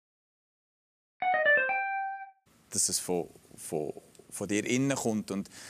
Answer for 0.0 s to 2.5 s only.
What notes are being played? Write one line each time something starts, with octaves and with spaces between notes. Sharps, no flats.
F#5
D#5
D5
C5
G5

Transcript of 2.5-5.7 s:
dass es von, von, von dir innen kommt und